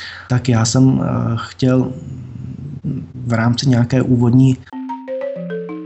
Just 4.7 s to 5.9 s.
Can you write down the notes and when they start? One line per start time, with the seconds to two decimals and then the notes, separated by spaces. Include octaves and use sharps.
4.73 C4
4.89 A#5
5.08 C5
5.21 C#5
5.36 F3
5.50 A4
5.69 D#4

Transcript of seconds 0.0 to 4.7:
tak já jsem chtěl v rámci nějaké úvodní,